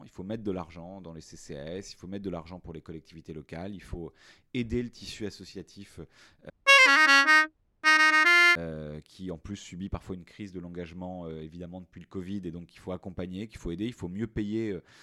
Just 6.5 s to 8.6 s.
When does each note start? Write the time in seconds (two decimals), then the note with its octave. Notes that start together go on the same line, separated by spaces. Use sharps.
6.68 C#5
6.78 C5
6.87 C#4
6.97 D#4
7.07 C#4
7.26 D#4
7.85 D#4
7.98 D#4
8.11 D#4
8.25 F4